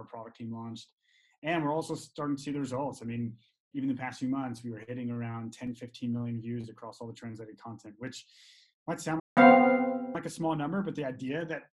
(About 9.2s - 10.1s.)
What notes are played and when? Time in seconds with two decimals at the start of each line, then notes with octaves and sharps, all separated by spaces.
9.37 B3 C4 F5